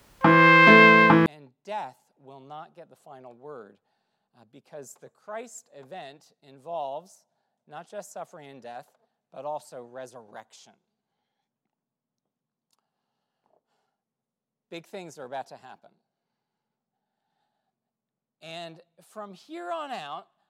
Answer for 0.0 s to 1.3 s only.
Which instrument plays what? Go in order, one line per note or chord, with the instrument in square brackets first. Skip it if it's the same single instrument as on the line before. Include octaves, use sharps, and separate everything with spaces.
[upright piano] E3 [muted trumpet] C5
[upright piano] A3
E3